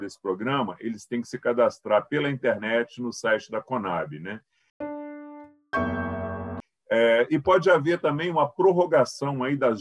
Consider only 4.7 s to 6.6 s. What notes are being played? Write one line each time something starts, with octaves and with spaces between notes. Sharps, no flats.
D4
F#1 E2 E5 C#6 G6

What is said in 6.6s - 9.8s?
É, e pode haver também uma prorrogação aí das